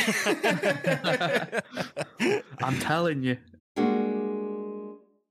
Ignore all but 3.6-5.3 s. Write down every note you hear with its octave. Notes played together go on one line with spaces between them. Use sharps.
G3 G#3 A#3 D4 F#4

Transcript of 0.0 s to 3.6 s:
I'm telling you,